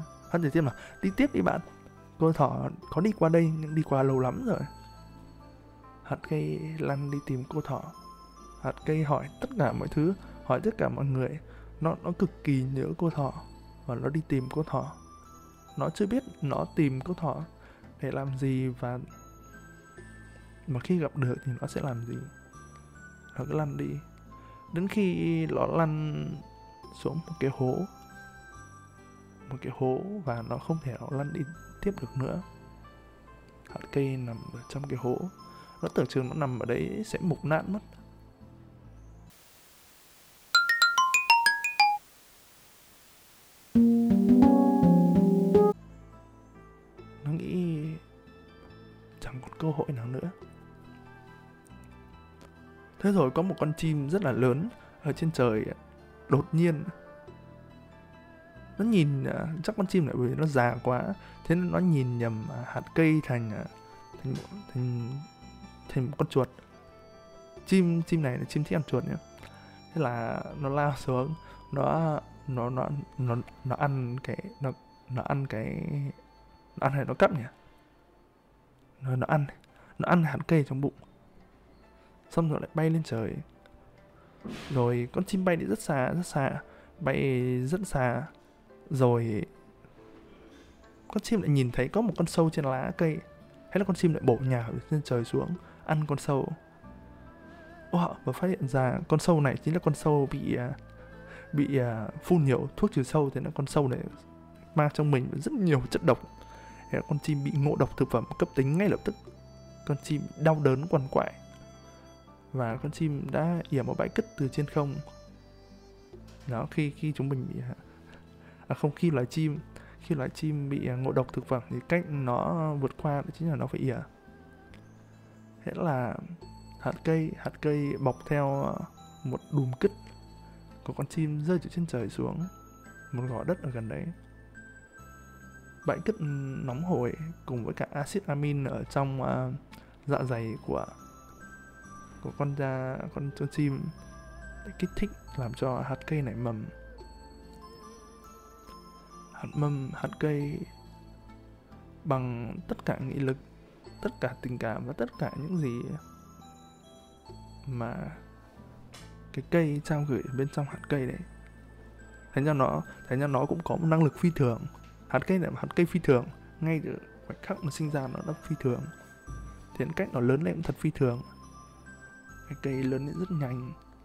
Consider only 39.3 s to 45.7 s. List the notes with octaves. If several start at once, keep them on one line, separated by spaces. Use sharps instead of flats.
F6
A#6
F6
C6
D#7
A#5
G#6
D#7
G#5
A#3
G3
B3
C#4
F3
G3
G#4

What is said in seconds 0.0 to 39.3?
Hoa thủy tiên mà đi tiếp đi bạn. Cô thỏ có đi qua đây nhưng đi qua lâu lắm rồi. Hạt cây lăn đi tìm cô thỏ hạt cây hỏi tất cả mọi thứ hỏi tất cả mọi người. Nó nó cực kỳ nhớ cô thỏ và nó đi tìm cô thỏ nó chưa biết nó tìm cô thỏ để làm gì và mà khi gặp được thì nó sẽ làm gì nó cứ lăn đi. Đến khi nó lăn xuống một cái hố, một cái hố và nó không thể nó lăn đi tiếp được nữa. Hạt cây nằm ở trong cái hố. Nó tưởng chừng nó nằm ở đấy sẽ mục nát mất.